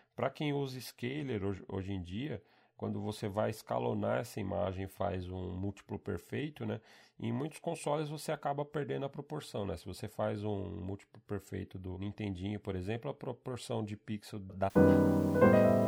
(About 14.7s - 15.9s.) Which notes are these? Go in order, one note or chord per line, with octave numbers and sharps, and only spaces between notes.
F#2 D#3 G3 B3 B4
B4
A2 G3 B3 C5
D#5
E5